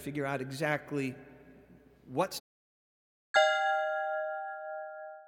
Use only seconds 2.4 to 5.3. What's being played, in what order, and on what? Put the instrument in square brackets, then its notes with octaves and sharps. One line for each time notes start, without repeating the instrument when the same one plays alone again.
[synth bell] D#5 G5 F6 G#6